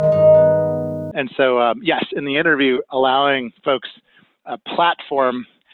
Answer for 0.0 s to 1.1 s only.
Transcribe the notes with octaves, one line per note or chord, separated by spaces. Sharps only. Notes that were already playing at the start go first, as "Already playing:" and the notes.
Already playing: D#3 G#3
G2 D#4
B3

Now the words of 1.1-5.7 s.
And so, um, yes, in the interview, allowing folks a platform